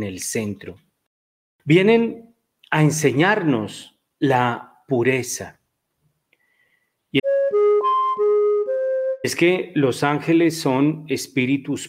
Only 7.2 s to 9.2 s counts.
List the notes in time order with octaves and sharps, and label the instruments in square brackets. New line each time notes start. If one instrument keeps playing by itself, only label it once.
[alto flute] C#5
G#4
C6
G#4
C5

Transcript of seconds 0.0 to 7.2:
el centro. Vienen a enseñarnos la pureza. Y